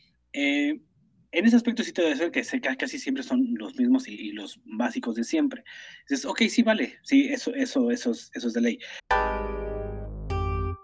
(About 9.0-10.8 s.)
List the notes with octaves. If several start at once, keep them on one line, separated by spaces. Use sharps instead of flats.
G#1 G3 G#3 G4 B4 G5 A5
F2 G4